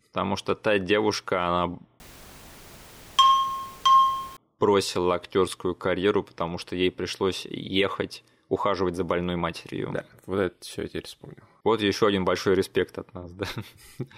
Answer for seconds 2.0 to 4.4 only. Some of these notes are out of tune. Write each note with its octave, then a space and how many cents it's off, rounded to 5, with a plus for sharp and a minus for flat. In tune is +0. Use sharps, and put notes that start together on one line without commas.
C6 +40
C6 +35